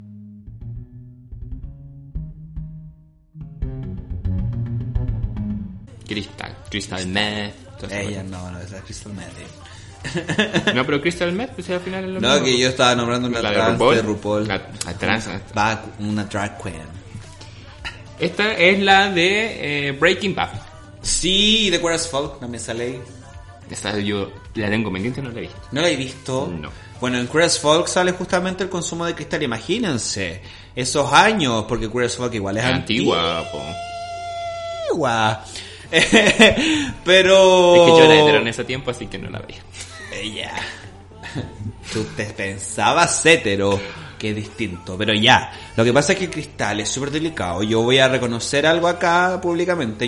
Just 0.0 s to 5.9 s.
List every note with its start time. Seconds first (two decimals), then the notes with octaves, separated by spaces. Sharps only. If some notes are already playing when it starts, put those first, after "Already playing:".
Already playing: G#2
0.47 A2
0.61 A#2
0.76 B2
1.32 A#2
1.42 B2
1.51 C3
1.63 C#3
2.15 D#3
2.56 D#3
3.41 C#3
3.62 C3
3.83 F#2
3.97 F2
4.10 F2
4.25 F#2
4.38 A#2
4.53 A#2
4.66 A#2
4.80 C3
4.95 B2
5.08 A2
5.23 G#2
5.37 G#2
5.50 F#2